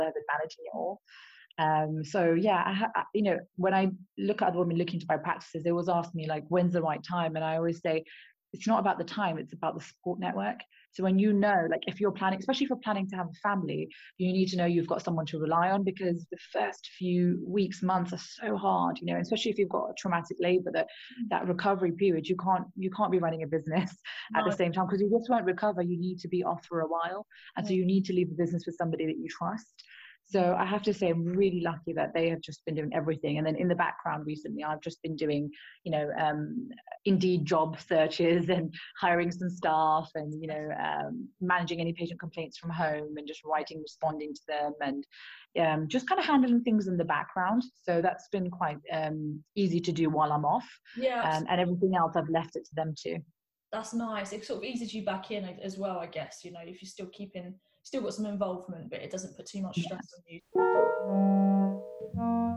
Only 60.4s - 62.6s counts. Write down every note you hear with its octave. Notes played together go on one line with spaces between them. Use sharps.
F#4 A#4 A5
A4 B4 D#5
G3
F#2 A#3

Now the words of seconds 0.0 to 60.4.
have been managing it all. Um, so yeah, I, you know, when I look at other women looking to buy practices, they always ask me like, when's the right time? And I always say, it's not about the time, it's about the support network. So when you know, like if you're planning, especially if you're planning to have a family, you need to know you've got someone to rely on because the first few weeks, months are so hard, you know, especially if you've got a traumatic labor, that mm. that recovery period, you can't you can't be running a business no. at the same time because you just won't recover. You need to be off for a while. And so you need to leave the business with somebody that you trust. So I have to say, I'm really lucky that they have just been doing everything. And then in the background recently, I've just been doing, you know, um, Indeed job searches and hiring some staff and, you know, um, managing any patient complaints from home and just writing, responding to them and um, just kind of handling things in the background. So that's been quite um, easy to do while I'm off. Yeah. Um, and everything else, I've left it to them too. That's nice. It sort of eases you back in as well, I guess, you know, if you're still keeping still got some involvement, but it doesn't put too much stress on you,